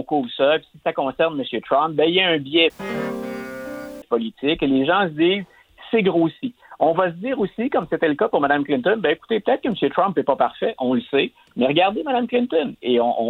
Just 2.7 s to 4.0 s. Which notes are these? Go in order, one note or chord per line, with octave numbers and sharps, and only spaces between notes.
F3 G3 G#3
A#3
D#3 G3 C4
C3
D4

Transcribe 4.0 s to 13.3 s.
politique et les gens se disent c'est grossi. On va se dire aussi, comme c'était le cas pour Mme Clinton, ben écoutez, peut-être que M. Trump n'est pas parfait, on le sait, mais regardez Mme Clinton. Et on,